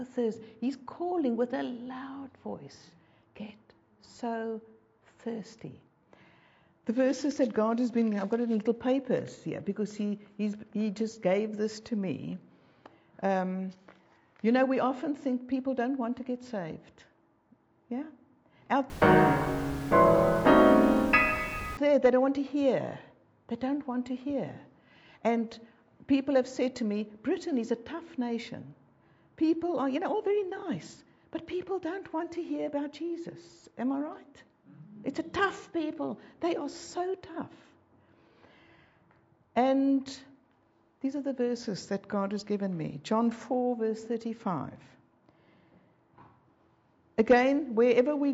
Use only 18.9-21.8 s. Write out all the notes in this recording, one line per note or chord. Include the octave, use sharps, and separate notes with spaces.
G#1 D#3 F#3
C#3
E1 A#1 E4 B4 C#5 C6
G3 A3 C4 C#4 D#4 F#4
D#6 G#6 B6 C#7 D#7 E7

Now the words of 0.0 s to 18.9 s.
thirsty. He's calling with a loud voice. Get so thirsty. The verses that God has been, I've got it in little papers here because He, he just gave this to me. Um, you know, we often think people don't want to get saved. Yeah? Out